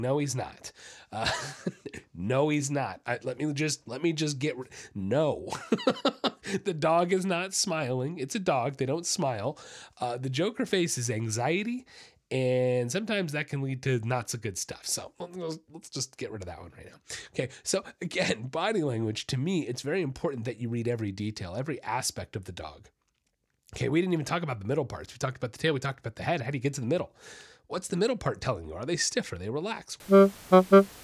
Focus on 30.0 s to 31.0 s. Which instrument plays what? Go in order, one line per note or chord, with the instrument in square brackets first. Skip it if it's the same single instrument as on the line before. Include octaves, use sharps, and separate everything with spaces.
[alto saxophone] G3
F#3
G3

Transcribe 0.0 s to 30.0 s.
No, he's not. Uh, no, he's not. I, let me just let me just get. no, the dog is not smiling. It's a dog. They don't smile. Uh, the joker face is anxiety. And sometimes that can lead to not so good stuff. So let's just get rid of that one right now. Okay. So again, body language to me, it's very important that you read every detail, every aspect of the dog. Okay, we didn't even talk about the middle parts. We talked about the tail, we talked about the head. How do you get to the middle? What's the middle part telling you? Are they stiff? Are they relaxed?